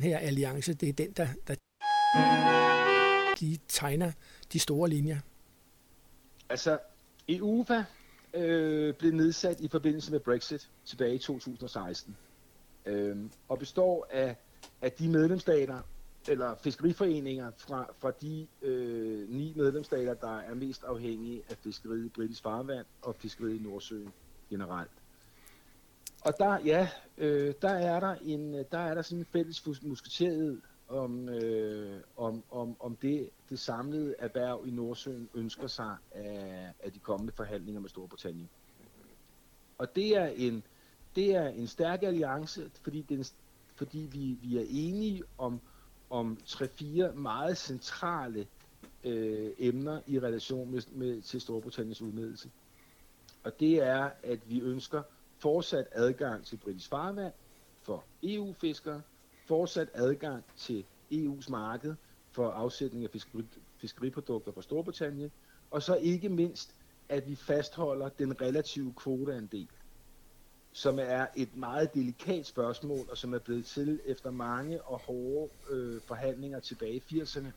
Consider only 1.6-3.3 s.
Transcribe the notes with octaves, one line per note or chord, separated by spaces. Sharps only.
G#5
D#3 B3 C4
F#4 B4
G4